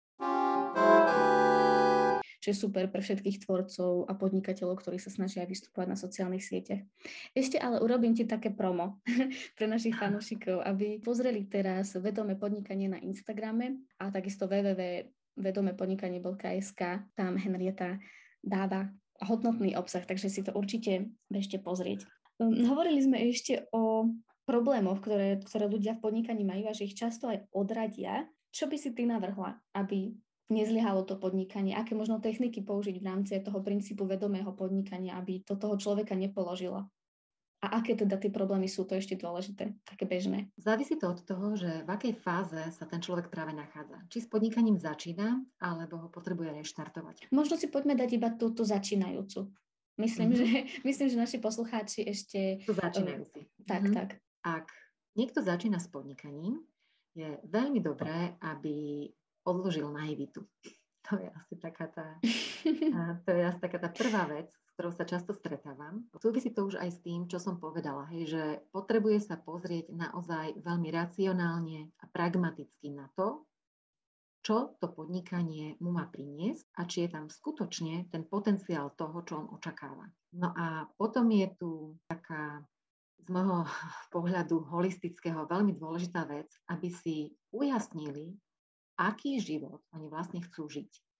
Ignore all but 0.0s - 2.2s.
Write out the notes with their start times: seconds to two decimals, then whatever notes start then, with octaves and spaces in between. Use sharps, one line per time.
0.20 C#4 F4 G4
0.75 F#3 G#3 E4 C5
1.06 D2 G4 B4 G#5 G6